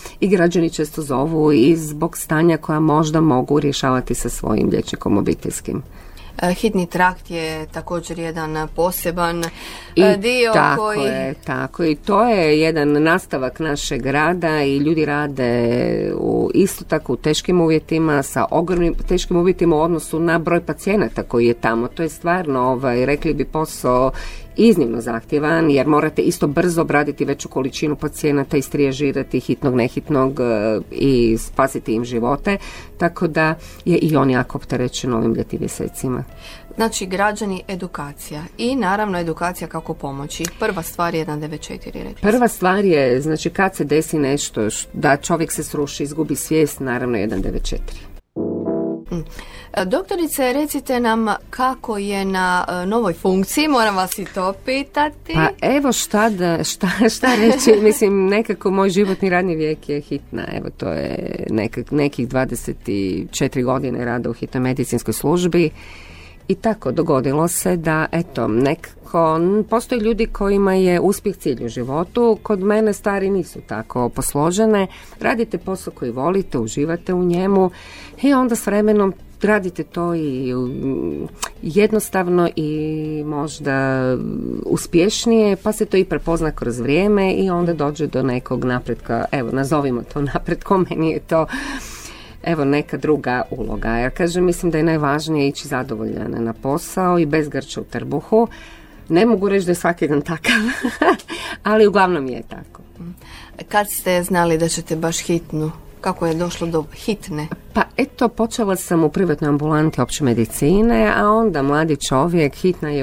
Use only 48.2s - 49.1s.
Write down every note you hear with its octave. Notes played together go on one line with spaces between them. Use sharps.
G2 F3 A#3 E4 G#4
E3 G3 A#3 E4 A#4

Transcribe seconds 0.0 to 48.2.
i građani često zovu i zbog stanja koja možda mogu rješavati sa svojim liječnikom obiteljskim. E, hitni trakt je također jedan poseban e, dio tako koji... Je, tako i to je jedan nastavak našeg rada i ljudi rade u, isto tako u teškim uvjetima sa ogromnim teškim uvjetima u odnosu na broj pacijenata koji je tamo. To je stvarno, ovaj, rekli bi posao iznimno zahtjevan jer morate isto brzo obraditi veću količinu pacijenata, istriježirati hitnog, nehitnog e, i spasiti im živote, tako da je i on jako opterećen ovim ljetim mjesecima. Znači, građani, edukacija i naravno edukacija kako pomoći. Prva stvar je 194, rekli Prva stvar je, znači kad se desi nešto da čovjek se sruši, izgubi svijest, naravno 194.